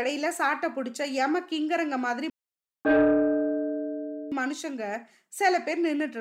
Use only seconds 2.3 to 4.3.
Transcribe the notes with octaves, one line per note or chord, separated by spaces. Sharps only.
D4 A4 D#5 G6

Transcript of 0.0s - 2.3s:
இடையில சாட்டை பிடிச்ச எம கிங்கரங்க மாதிரி